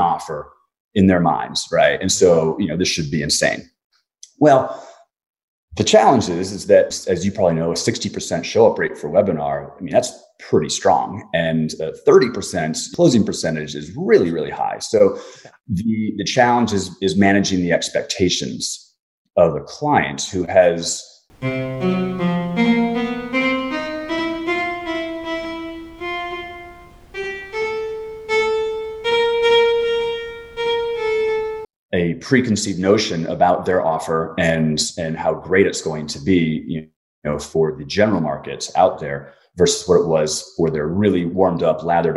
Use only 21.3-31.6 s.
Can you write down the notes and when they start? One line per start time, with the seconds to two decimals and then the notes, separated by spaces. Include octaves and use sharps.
21.42 C3
21.80 F#3
22.18 F3
22.56 A#3
22.95 B3
23.32 C4
23.71 D#4
24.09 E4
24.47 F4
24.86 E4
25.24 E4
26.00 F4
27.14 G4
27.53 A4
28.29 A4
29.04 A#4
29.42 A#4
29.81 A#4
30.57 A#4
30.96 A4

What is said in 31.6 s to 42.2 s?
a preconceived notion about their offer and, and how great it's going to be, you know, for the general market out there versus what it was for their really warmed up, lathered